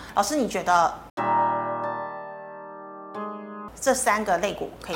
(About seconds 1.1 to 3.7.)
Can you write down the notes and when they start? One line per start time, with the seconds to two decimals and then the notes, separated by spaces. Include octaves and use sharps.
1.17 A#2 D#3 G3 E5
1.83 A5
3.14 G#3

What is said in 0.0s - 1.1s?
老师你觉得？